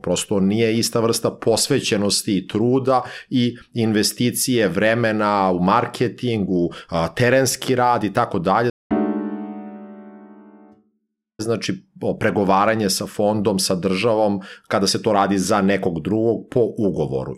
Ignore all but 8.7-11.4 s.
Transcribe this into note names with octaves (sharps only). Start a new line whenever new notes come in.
G#3 A3 D4 D#4 F#4 G4